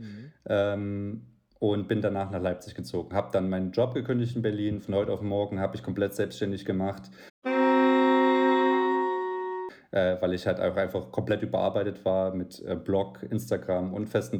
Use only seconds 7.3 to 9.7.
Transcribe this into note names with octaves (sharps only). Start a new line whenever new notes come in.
C4 F#4 A#5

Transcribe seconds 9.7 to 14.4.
äh, weil ich halt auch einfach komplett überarbeitet war mit äh, Blog, Instagram und festen